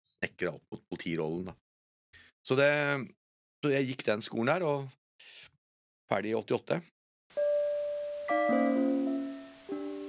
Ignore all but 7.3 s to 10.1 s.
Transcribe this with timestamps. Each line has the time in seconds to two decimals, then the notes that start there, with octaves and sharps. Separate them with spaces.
7.37 D5
8.28 D#4 D5 F5 D6 B6
8.49 A#3 C#4 C5
8.76 C#4 F4
9.07 E5
9.69 D4 G4